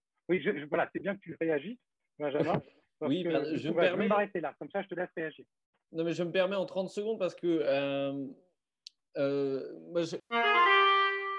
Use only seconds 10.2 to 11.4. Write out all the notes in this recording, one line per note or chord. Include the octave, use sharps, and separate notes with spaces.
A#3
G#4
F4
G4